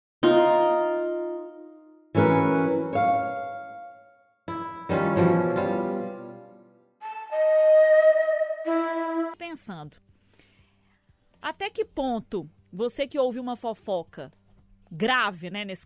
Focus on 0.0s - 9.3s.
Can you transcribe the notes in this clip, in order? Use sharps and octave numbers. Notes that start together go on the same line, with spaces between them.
D#4 F4 A#4
E3 F#3 C#4 A#4 B4
C#5 F5
E4
D#3 G3 C#4 F4
B2 E3 F3 C#4
G3 F4
A5
D#5
E4